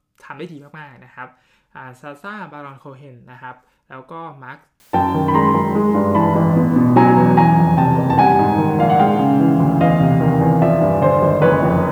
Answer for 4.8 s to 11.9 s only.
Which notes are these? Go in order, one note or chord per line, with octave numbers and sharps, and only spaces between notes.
F#2 G5 A5
D#3
B5
G#3 A#5 C6
F#2
G#3
G2
E3 A5 B5
A1
B3
B2
F#3 G#5 A#5
E2
E3 G#5 A#5
F2
C3 G5 A5
F#1
A5
G3 F#5 G#5
G#2
D#3
A#1 F5
F#5
G#3 F5 G5
C#3
E3
D2
E2 D#5 F5
C3
D#3
E2
F3 D5 E5
G2
D3 C5 D5
G#1
F#1 B4 C#5
F2